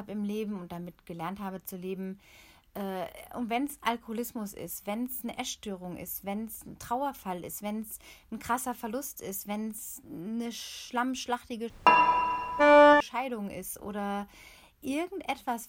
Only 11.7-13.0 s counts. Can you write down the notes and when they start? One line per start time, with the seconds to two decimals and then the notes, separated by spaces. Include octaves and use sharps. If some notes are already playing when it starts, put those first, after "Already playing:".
11.87 B5
12.60 D4 D5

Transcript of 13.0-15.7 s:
Scheidung ist oder irgendetwas,